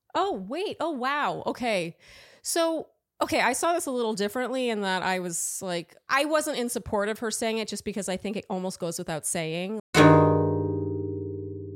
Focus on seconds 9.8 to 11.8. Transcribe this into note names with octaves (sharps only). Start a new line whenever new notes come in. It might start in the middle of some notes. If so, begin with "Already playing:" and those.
G2 D#3 G#3 F#4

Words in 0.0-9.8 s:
Oh, wait. Oh, wow. Okay. So Okay, I saw this a little differently in that I was like, I wasn't in support of her saying it just because I think it almost goes without saying.